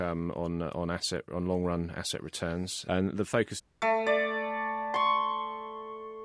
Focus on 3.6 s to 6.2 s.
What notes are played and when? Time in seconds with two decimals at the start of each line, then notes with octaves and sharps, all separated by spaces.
3.82 A3
4.06 D5
4.94 C6 C#6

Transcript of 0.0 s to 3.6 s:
um, on on asset on long run asset returns, and the focus